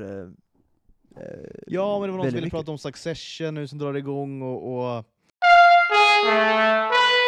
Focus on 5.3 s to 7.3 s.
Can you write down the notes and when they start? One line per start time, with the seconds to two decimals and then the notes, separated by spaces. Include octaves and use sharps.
5.43 F5
5.91 G#4
6.25 A3
6.90 B4